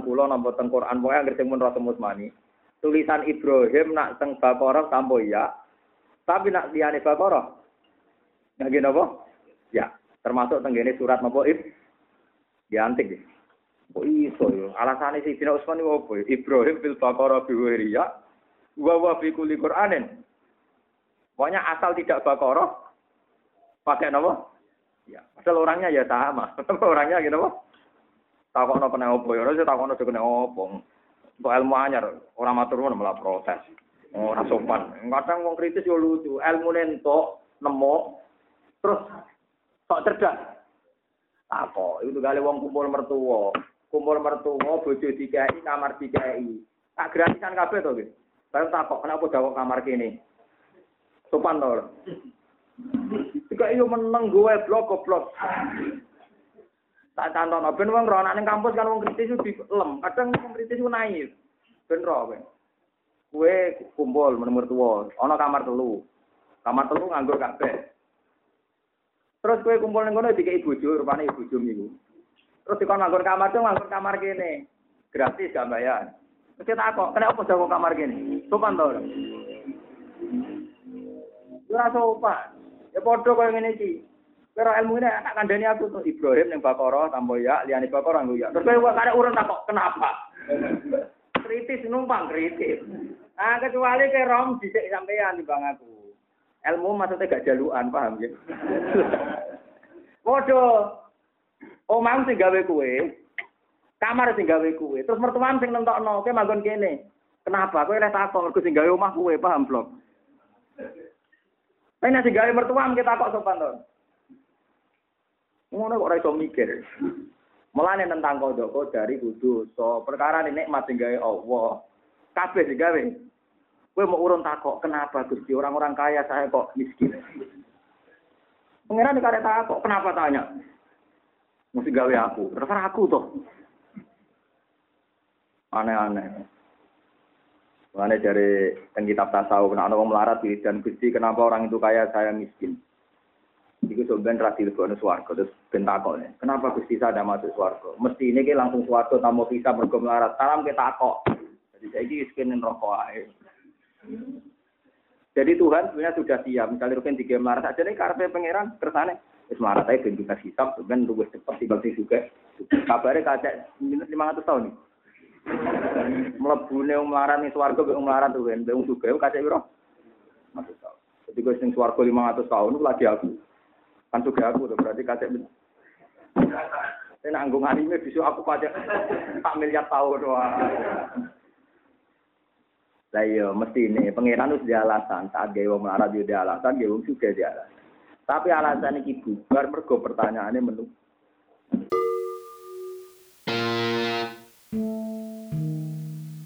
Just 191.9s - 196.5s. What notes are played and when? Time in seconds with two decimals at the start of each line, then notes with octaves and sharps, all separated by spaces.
191.92 F#4
193.48 A#3 F4
194.73 A3
195.52 D#3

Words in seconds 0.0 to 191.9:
kula napa teng Quran pokoke anggere sing mun musmani. Tulisan Ibrahim nak teng Baqarah tambo ya. Tapi nak liyane Baqarah. Nah apa? Ya, termasuk tenggene surat napa Ibrahim Diantik deh. Kok iso yo? Alasane si Dina Utsman itu apa? Ibrahim fil Baqarah bi wiriya wa wa fi kulli Qur'anin. Pokoknya asal tidak Baqarah pakai nama? Ya, asal orangnya ya sama. orangnya gitu apa? Takokno kena opo ya, ora takokno kena opo. Untuk ilmu anyar, orang matur malah protes. Ora sopan. Kadang wong kritis yo lucu, ilmu nentok nemu terus sok cerdas. Tako, itu kali wong kumpul mertua. Kumpul mertua, bojo dikai, kamar dikai. Tak gratisan kabeh to, gitu. Baru takok, kenapa jawab kamar kini? Sopan to. Jika iyo meneng gue blok blok. Tak canton, ben wong ronak ning kampus kan wong kritis di lem. Kadang wong kritis naif. Ben ro ben. Kue kumpul menurut tua, ono kamar telu. Kamar telu nganggur kabeh. Terus kue kumpul ning kono dikai bojo, rupane bojo niku. Terus dikon nganggur kamar tuh nganggur kamar kene. Gratis gak bayar. Terus kita kok, kenapa jago kamar kene? Sopan to. Ora sopan. Ya padha koyo ngene iki. Kira ilmu ini tak kandani aku tuh Ibrahim yang Bakoro tambah ya, liani Bakoro nggak ya. Terus kowe kada urun tak kok kenapa? kritis numpang kritis. Nah kecuali ke rom dhisik sampean di bang aku. Ilmu maksudnya gak jaluan, paham ya? Waduh. Omam sing gawe kue, kamar sing gawe kue, terus mertuan sing nentokno, kowe manggon kene. Kenapa? Kowe lek takok mergo sing gawe omah kue, paham blok? Nek sing gawe mertuan kita kok sopan to. Ngono kok ora iso mikir. Mulane tentang kodoko dari kudu so perkara ini nikmat sing gawe Allah. Kabeh sing gawe Gue mau urun takok, kenapa Gusti orang-orang kaya saya kok miskin? Pengiran dikare takok, kenapa tanya? Mesti gawe aku, terserah aku toh. Aneh-aneh. Mana dari teng kitab tasawuf, nah orang melarat dan gusti kenapa orang itu kaya saya miskin. Iku sebenarnya rasi lebih suarga terus bentakok nih. Kenapa gusti saya ada masuk suarga? Mesti ini langsung suarga tamu bisa mergo melarat. Salam kita kok. Jadi saya ini rokok aja. Jadi Tuhan sebenarnya sudah siap. Misalnya Rukin tiga melarat aja nih karpe pangeran kersane. Wis melarat aja kita hisap, ben luwes cepet timbang sing juga. Kabarnya kacek lima ratus tahun nih. Mlebune wong melarat ning swarga mek melarat tuh kan, wong sugih kacek piro? Masuk tahun. Jadi gue sing swarga 500 tahun itu lagi aku. Kan sugih aku tuh berarti kacek Saya nanggung anime bisa aku pajak tak miliar tahun doang. Lah iya mesti ini pangeran itu alasan saat gawe wong melarat yo alasan gawe wong juga dia alasan. Tapi alasan iki bubar mergo pertanyaannya menurut